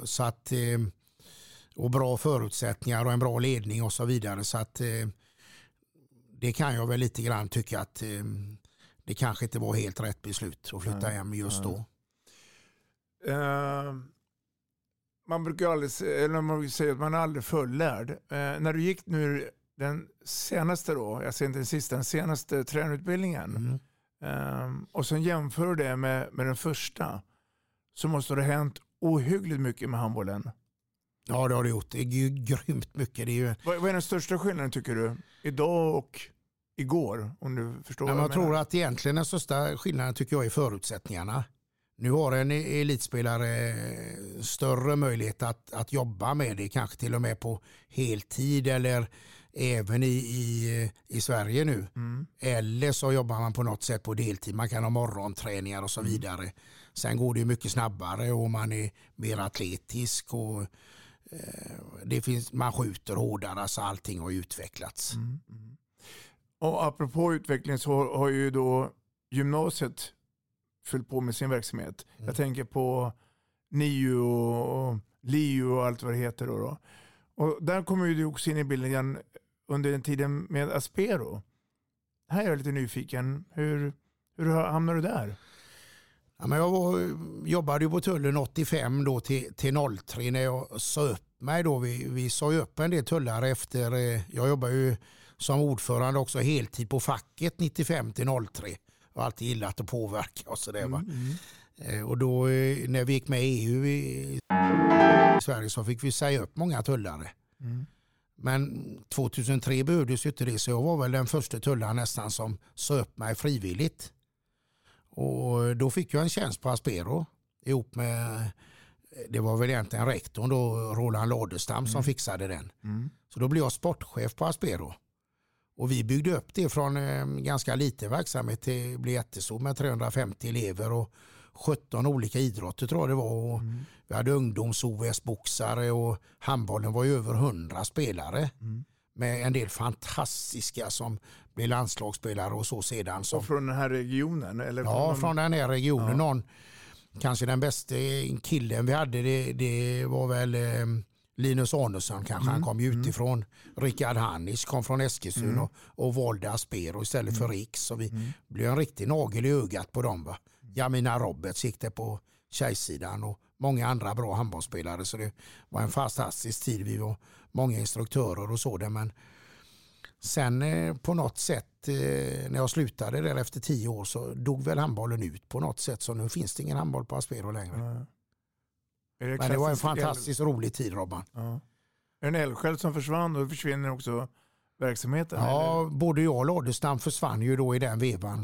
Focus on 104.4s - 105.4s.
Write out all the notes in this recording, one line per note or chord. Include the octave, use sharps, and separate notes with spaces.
F#2
E3 A3
F#2 E4
G4
E3 A3 A4
G4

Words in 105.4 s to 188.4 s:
Sverige så fick vi säga upp många tullare. Men 2003 behövdes ju inte det så jag var väl den första tullaren nästan som sa upp mig frivilligt. Och då fick jag en tjänst på Aspero ihop med, det var väl egentligen rektorn då, Roland Ladestam som fixade den. Så då blev jag sportchef på Aspero. Och vi byggde upp det från eh, ganska liten verksamhet till bli jättestor med 350 elever och 17 olika idrotter tror jag det var. Och Vi hade ungdoms-OS-boxare och handbollen var ju över 100 spelare. Med en del fantastiska som blev landslagsspelare och så sedan. Som, Och från den här regionen? Eller Ja, någon- från den här regionen. Någon, kanske den bästa killen vi hade det, det var väl eh, Linus Arnesson kanske. Han kom ju utifrån. Rickard Hannis kom från Eskilstuna och, och valde Aspero istället för Riks. Så vi blev en riktig nagel i ögat på dem. Va? Jamina Roberts gick det på tjejsidan och många andra bra handbollsspelare. Så det var en fantastisk tid. Vi var många instruktörer och så. Där, men Sen eh, på något sätt eh, när jag slutade där efter tio år så dog väl handbollen ut på något sätt så nu finns det ingen handboll på Aspero längre. Är Men det var en fantastiskt rolig tid Robban. el- Ja. Är det en eldsjäl som försvann och då försvinner också verksamheten? Ja, både jag och Ladestam försvann ju då i den vevan